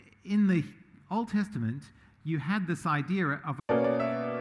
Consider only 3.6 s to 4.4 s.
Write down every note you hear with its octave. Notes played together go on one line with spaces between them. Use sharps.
B2 A#3 C#4 D5
C#5
D5
E5